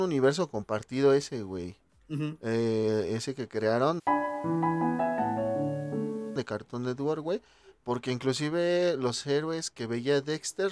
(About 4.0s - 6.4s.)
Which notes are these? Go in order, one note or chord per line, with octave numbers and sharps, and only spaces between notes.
D4 G#5 B5
E3
G#5 B5
B3 G#5 B5
E5 G#5
A2 F#5 A5
C#5
D3
A3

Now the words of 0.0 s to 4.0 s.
universo compartido ese, güey. Eh, ese que crearon